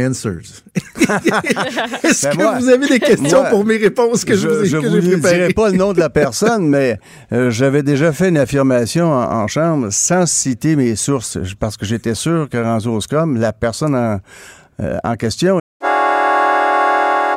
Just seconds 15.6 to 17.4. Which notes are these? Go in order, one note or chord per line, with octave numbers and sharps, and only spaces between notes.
D4 E4 F#4 G#4 C#5 F5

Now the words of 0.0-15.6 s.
answers? Est-ce Ben que moi- vous avez des questions moi, pour mes réponses que je, vous ai, je préparées? dirai pas le nom de la personne, mais euh, j'avais déjà fait une affirmation en, en chambre sans citer mes sources, parce que j'étais sûr que scrum, la personne en, euh, en question